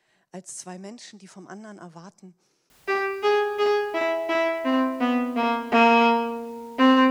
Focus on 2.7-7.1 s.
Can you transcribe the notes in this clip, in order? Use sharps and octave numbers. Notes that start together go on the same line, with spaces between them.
G4
G#4
G#4
E4
E4
C4
B3
A#3
A#3
C4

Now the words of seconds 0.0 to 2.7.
als zwei Menschen, die vom anderen erwarten,